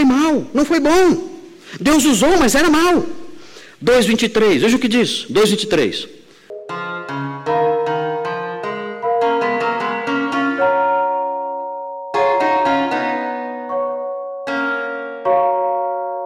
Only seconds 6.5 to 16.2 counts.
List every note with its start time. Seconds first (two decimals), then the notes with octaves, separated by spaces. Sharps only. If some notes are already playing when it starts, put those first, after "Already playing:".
Already playing: G#4 B4 D#5
6.69 F3
7.08 C#3
7.46 D#3 A#4 F5 B5
7.86 D#3
8.25 F3
8.63 G#3
9.02 A#4 F5 B5
9.21 A#3 C#4
9.41 G#3 B3
9.60 F#3 A#3
9.80 G#3 B3
10.07 A#3 C#4
10.32 C#4 F4
10.58 C#5 F#5 A#5
12.14 F4 G#4 C#5 F#5 A#5 C#6
12.40 D#4 F#4
12.65 C#4 F4
12.91 B3 D#4
13.69 C#5 F#5 C#6
14.47 A#3 C#4
15.25 F#4 C#5 F5 A#5 C#6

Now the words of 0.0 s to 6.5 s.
mal, não foi bom. Deus usou, mas era mal. 2,23, veja o que diz. 2,23.